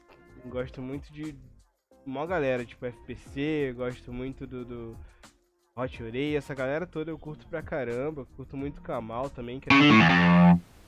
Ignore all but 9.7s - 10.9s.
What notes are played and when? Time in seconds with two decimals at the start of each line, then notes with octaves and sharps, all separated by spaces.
9.71 C#3
9.80 D3
9.90 A2
10.00 E2
10.10 F2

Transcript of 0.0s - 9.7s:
Gosto muito de uma galera, tipo FPC, gosto muito do, do Hot Orei, essa galera toda eu curto pra caramba, curto muito o Kamal também, que